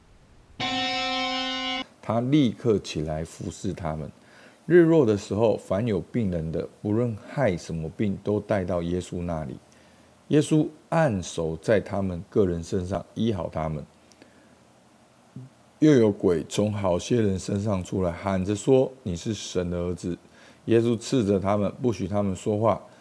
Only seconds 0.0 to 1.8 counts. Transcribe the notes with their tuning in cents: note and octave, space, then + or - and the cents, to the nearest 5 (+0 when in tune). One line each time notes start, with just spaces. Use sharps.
C4 +0 F#5 +15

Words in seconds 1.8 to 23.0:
他立刻起来服侍他们。日落的时候，凡有病人的，无论害什么病，都带到耶稣那里。耶稣按手在他们个人身上，医好他们。又有鬼从好些人身上出来，喊着说：“你是神的儿子。”耶稣斥责他们，不许他们说话。